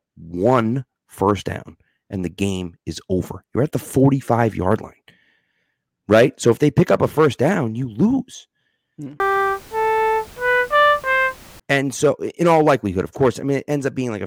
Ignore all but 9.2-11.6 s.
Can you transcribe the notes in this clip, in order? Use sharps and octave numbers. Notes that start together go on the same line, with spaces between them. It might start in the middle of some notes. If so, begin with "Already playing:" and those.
Already playing: G4
A4
B4
D5
C5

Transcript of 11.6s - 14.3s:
And so in all likelihood, of course, I mean it ends up being like a